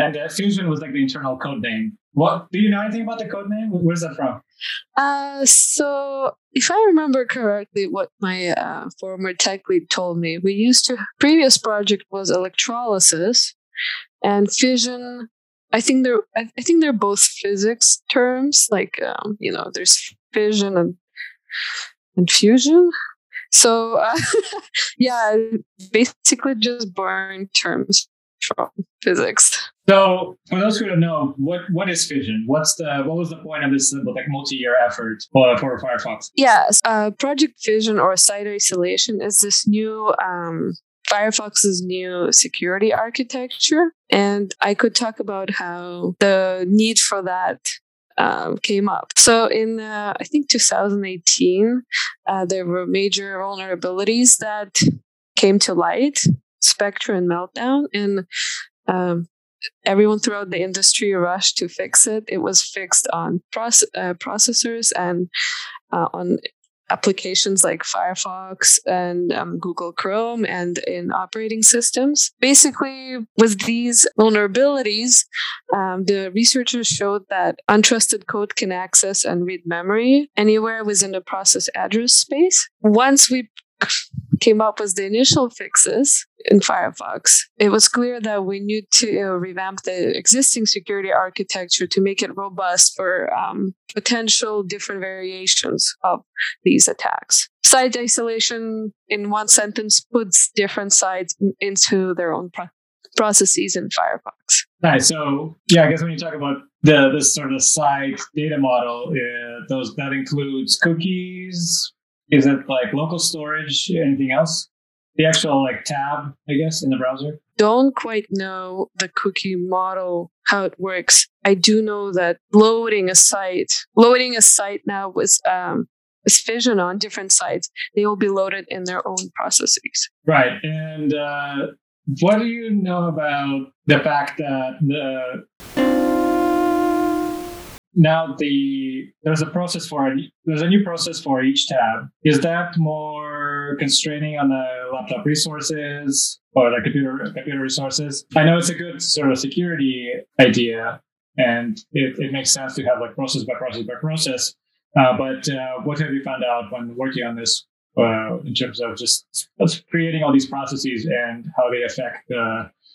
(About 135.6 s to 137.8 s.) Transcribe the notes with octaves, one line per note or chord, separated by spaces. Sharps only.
C4 D4 D#4 F4